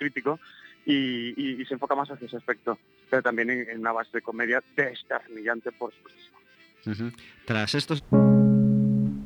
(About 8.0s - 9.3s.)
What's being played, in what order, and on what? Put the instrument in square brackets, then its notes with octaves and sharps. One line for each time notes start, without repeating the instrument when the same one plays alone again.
[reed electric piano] C3 G#3 C#4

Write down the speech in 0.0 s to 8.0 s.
crítico y, se enfoca más hacia ese aspecto, pero también en, en una base de comedia desternillante, por supuesto. Tras estos